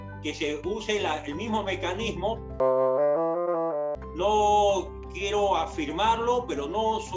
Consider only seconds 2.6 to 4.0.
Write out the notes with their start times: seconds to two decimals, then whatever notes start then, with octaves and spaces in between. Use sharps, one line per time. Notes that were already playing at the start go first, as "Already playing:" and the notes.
Already playing: C3
2.98 D3
3.16 E3
3.35 F3
3.47 F3
3.54 E3
3.71 D3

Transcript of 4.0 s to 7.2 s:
No quiero afirmarlo, pero no,